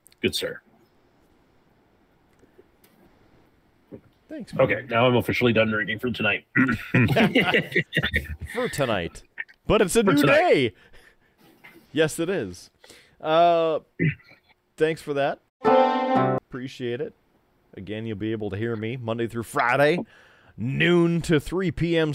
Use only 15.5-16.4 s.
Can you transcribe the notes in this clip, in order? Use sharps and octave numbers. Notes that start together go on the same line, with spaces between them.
B3 C4 D4 A4
C3 G3 C4 F#4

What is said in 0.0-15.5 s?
Good sir. Thanks. man. Okay, now I'm officially done drinking for tonight. for tonight. But it's a new tonight. day. Yes, it is. Uh, thanks for that.